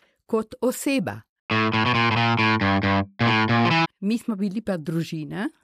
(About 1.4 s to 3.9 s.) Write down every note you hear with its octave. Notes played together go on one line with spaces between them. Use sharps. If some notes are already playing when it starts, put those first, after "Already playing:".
A2
A2
B2
A#2
A2
A#2
A2
G2
G2
A#2
A2
A#2
F3
E3